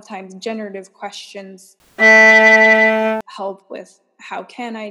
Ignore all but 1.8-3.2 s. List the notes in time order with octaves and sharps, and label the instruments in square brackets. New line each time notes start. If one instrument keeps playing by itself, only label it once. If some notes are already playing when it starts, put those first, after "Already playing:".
[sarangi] A3 [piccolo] B6